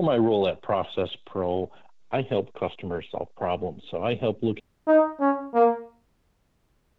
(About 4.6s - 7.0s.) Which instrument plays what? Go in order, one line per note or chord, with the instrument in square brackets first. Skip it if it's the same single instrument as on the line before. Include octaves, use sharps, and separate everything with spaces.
[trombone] D#4
C#4
A#3